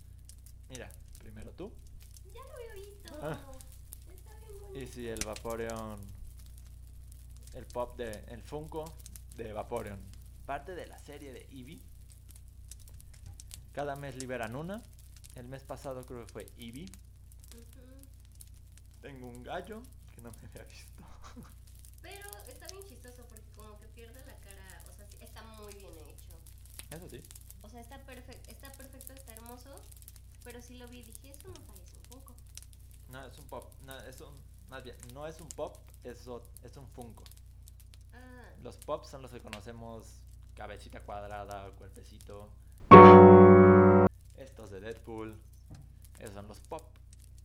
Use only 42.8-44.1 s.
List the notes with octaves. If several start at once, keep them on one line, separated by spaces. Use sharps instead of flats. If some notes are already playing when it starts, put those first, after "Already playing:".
G2 F#3 C#6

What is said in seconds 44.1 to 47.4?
estos de Deadpool, esos son los pop.